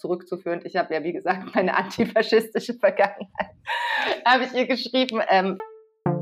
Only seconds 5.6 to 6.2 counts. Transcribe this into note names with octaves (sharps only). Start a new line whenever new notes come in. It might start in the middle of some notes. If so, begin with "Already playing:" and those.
Already playing: A4
D3 F3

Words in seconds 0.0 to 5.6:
zurückzuführen, ich habe ja, wie gesagt, meine antifaschistische Vergangenheit, habe ich ihr geschrieben, ähm,